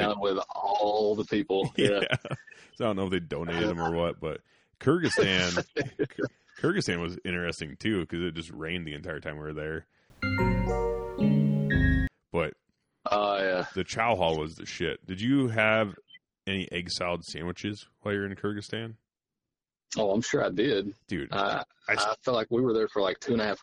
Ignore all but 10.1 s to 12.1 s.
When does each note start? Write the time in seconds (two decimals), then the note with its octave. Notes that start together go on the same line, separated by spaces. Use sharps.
10.22 G2 C4 F6 C7
10.38 G1 A#2 F#3 C5 A#5
10.67 F#4 A#4 D5
11.18 D3 G#3 C#4
11.70 G1 D2 F3 C4 G#6 A#6